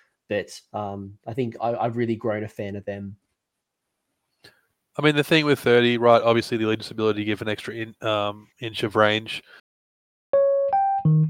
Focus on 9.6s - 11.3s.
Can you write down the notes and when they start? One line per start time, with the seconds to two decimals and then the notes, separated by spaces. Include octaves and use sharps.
10.33 C#5
10.73 G5
11.05 D#3